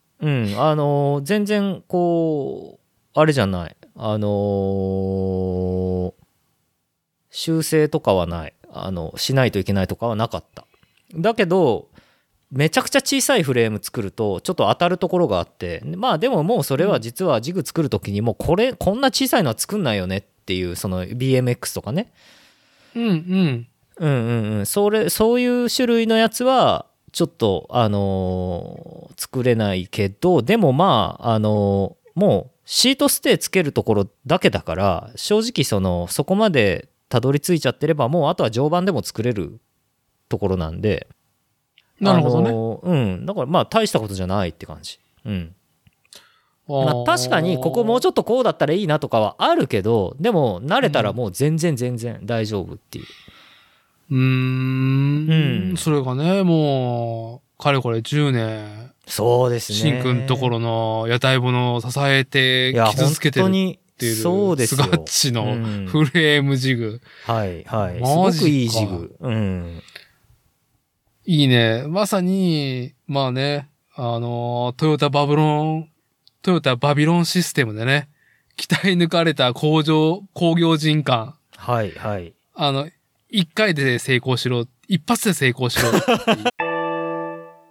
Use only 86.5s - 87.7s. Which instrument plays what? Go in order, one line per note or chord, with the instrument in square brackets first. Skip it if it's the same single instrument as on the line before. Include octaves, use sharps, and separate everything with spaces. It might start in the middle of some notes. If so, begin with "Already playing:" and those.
[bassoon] E3 [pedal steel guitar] D5 A5